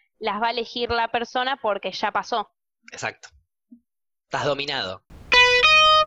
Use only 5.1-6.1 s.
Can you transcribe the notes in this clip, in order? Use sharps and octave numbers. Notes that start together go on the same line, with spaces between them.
B4
D#5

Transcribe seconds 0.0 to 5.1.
las va a elegir la persona porque ya pasó. Exacto. Estás dominado.